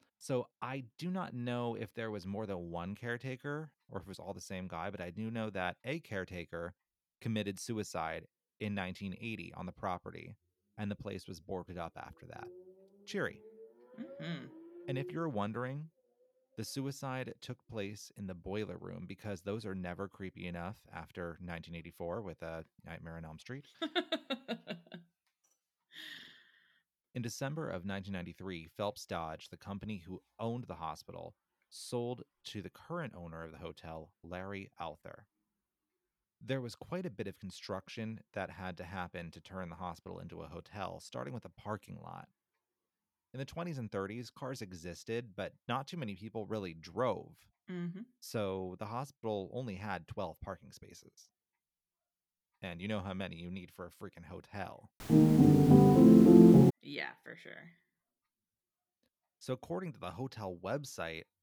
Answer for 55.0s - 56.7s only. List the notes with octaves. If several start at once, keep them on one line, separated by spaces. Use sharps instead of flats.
D#2 D#3 G#3
F#2 D3 G3 B3
F#2 D3 G3 B3
A2 F3 A3 C4
A2 F3 A3 C4
C#3 F#3